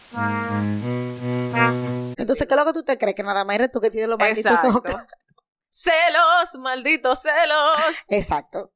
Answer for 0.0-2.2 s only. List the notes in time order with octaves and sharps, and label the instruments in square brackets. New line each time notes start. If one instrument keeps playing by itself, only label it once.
[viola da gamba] G#2 [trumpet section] A#3
[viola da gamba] G#2
B2
B2
[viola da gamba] B2 [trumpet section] A#3